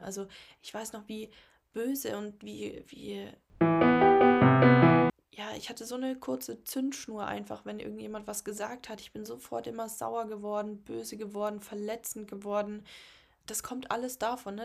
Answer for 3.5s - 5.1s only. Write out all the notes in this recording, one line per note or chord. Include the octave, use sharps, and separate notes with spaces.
E3
B3
G4
B3
C3
B3
E3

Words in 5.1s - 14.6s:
ja, ich hatte so eine kurze Zündschnur einfach, wenn irgendjemand was gesagt hat. Ich bin sofort immer sauer geworden, böse geworden, verletzend geworden. Das kommt alles davon, ne?